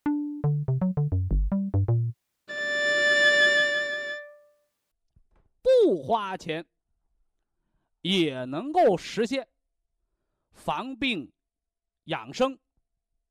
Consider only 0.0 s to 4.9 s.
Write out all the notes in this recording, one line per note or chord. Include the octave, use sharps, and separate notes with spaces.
D4
D3
C3
F#3
D3
F#2
G1
G3
G2
A#2
D5 A6